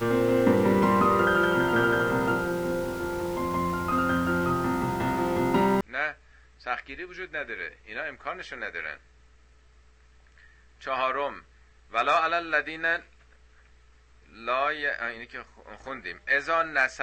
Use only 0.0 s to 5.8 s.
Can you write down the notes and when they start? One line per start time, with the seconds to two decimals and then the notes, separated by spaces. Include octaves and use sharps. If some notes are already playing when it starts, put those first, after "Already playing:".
Already playing: A#2 G6
0.10 C4
0.28 C4
0.46 G2
0.65 G3
0.82 G3 C6
1.01 G3 D#6
1.18 F3 F6
1.27 G6
1.35 F3 F6
1.43 G6
1.51 F6
1.55 C2
1.60 G6
1.68 F6
1.73 A#2 G6
1.83 F6
1.92 F3 G6
1.99 F6
2.10 C2
2.28 F3 F6
2.46 F3
2.64 C4
2.82 F2
3.00 F3
3.19 F3
3.37 F2 C6
3.54 F2 C6
3.72 F3 F6
3.88 C4 D#6
3.98 F6
4.09 F2 G6
4.26 F3 F6
4.45 C3 D#6
4.64 C2
4.81 C2
5.00 C2
5.17 F3
5.36 C2
5.54 G3 A#5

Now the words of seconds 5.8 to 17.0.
نه. سختگیری وجود نداره. اینا امکانشو ندارن. چهارم ولا علی الذین لا. اینی که خوندیم. اذا